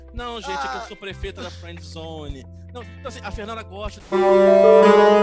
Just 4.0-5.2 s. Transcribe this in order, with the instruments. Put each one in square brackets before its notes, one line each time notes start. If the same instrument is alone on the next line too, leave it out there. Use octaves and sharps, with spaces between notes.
[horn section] G3 [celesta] F#4
[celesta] F#4
E5
A4
[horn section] G#3 [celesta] B5
[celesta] D#5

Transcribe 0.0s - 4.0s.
Não, gente, é que Ah. eu sou prefeita da Friend Zone. Não, então, assim, a Fernanda gosta